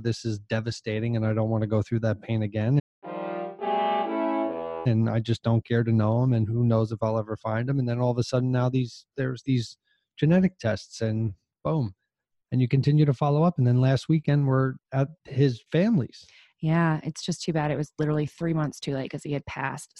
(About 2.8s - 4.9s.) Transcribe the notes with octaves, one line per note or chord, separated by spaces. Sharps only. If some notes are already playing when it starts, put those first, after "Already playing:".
D#3 F3 G3
B2 F#3 G3 A3 G4 G#4
A3 C#4 E4
E2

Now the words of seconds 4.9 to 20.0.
And I just don't care to know him, and who knows if I'll ever find him. And then all of a sudden, now these there's these genetic tests, and boom, and you continue to follow up. And then last weekend, we're at his family's. Yeah, it's just too bad. It was literally three months too late because he had passed.